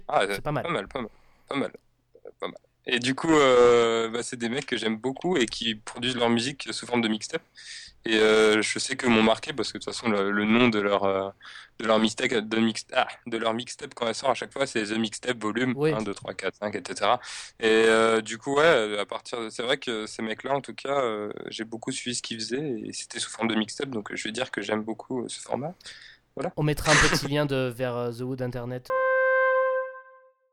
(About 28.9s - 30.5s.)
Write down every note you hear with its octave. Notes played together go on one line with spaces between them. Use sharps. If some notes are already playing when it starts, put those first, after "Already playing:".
Already playing: C5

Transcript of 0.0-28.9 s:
Ah, C'est pas mal. Pas mal, pas mal, pas mal, euh, pas mal. Et du coup, euh, bah, c'est des mecs que j'aime beaucoup et qui produisent leur musique sous forme de mixtape. Et euh, je sais que m'ont marqué parce que de toute façon le, le nom de leur euh, de leur mixtape de mix ah, de leur mixtape quand elle sort à chaque fois c'est The Mixtape Volume Oui. 1 2 3 4 5 etc. Et euh, du coup ouais à partir de... c'est vrai que ces mecs-là en tout cas euh, j'ai beaucoup suivi ce qu'ils faisaient et c'était sous forme de mixtape donc je vais dire que j'aime beaucoup euh, ce format. On mettra un petit lien de, vers euh, The Wood Internet.